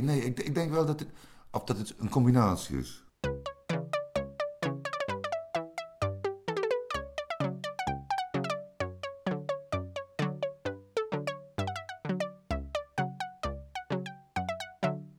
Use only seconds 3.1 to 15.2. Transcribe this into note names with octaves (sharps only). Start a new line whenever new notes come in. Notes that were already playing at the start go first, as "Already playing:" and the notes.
C#2 B4
C#5
C#3 E3 D5
D5
C#2 C#5
D5
C#3 E3 C#5
C#5
D5
C#5
G2 B4
D5
E5
E3 E5
E5
G2 D5
G4
E3 A4
G4
A4
B4
D5
C#2 C#5
D5
E5
C#3 F#3 D5
D5
F#5
C#2 G5
G5
F#5
C#3 F#3
E5
D5
F#2 C#5
C#5
D3 F#3 C#5
C#5
F#2 D5
C#5
D3 F#3 D5
C#5
G2 B4
A4
D3 F#3
C#5
G2 E5
F#5
E5
F#5
D3 F#3
D5
C#2 E5
D5
C#3 F#3 F#5
F#5
C#2 D5
F#5
C#3 F#3
G5
F#2 F#5
E5
F#5
D3 F#3 E5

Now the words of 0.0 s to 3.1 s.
nee. Ik, ik denk wel dat het, of dat het een combinatie is.